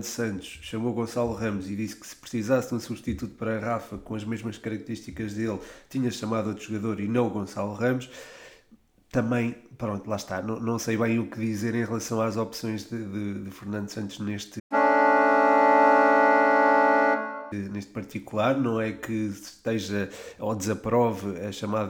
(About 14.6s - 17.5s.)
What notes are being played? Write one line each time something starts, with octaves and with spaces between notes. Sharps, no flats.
A3 C#4 D4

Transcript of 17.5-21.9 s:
neste particular, não é que esteja ou desaprove a chamada